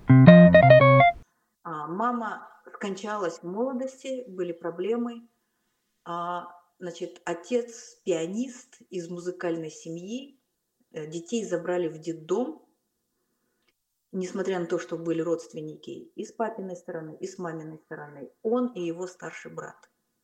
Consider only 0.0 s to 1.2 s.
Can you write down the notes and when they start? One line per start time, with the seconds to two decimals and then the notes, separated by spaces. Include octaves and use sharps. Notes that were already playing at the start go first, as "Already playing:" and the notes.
0.10 C3
0.27 F3 D#5
0.46 F2
0.54 D#5
0.63 C3 F5
0.70 D#5
0.80 C3 C#5
1.00 F5